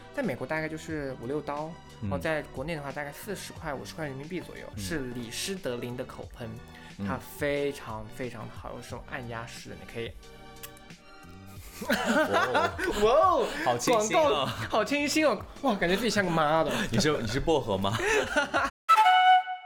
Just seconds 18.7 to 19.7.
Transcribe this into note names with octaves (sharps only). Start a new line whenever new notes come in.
E6
A5
F#5